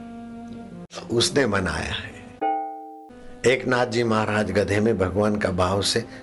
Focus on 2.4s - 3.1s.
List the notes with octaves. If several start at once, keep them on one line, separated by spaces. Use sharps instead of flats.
D#4 A4 C5 E5 G5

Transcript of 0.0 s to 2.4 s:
उसने बनाया है